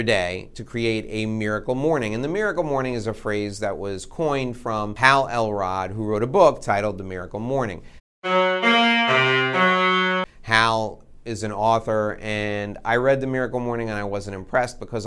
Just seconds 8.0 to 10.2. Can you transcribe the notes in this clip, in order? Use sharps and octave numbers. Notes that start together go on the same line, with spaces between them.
F#3
A#3
C3
F#3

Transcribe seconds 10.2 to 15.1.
Hal is an author, and I read The Miracle Morning and I wasn't impressed because